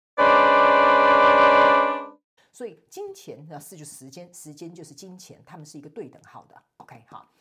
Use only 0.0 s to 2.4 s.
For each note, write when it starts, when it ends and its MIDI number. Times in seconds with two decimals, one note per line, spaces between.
0.19 2.09 56
0.19 2.09 61
0.19 2.09 62
0.19 2.09 71
0.19 2.09 72
0.19 2.09 74